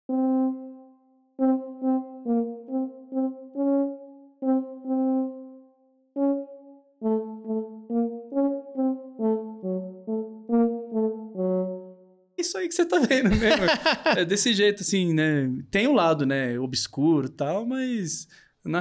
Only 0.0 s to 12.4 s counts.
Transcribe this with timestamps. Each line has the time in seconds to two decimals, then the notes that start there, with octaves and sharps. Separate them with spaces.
0.09 C4
1.40 C4
1.83 C4
2.26 A#3
2.69 C4
3.13 C4
3.56 C#4
4.43 C4
4.86 C4
6.17 C#4
7.03 A3
7.46 A3
7.90 A#3
8.33 C#4
8.76 C4
9.20 A3
9.63 F#3
10.07 A3
10.50 A#3
10.93 A3
11.37 F#3